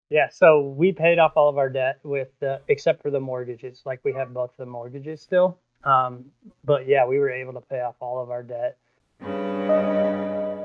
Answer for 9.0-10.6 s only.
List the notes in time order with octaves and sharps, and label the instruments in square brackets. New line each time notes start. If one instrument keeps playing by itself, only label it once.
[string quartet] G2 C#3 B4
[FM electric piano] D#5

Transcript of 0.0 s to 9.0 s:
Yeah, so we paid off all of our debt with the, except for the mortgages. Like we have both the mortgages still. Um, but yeah, we were able to pay off all of our debt.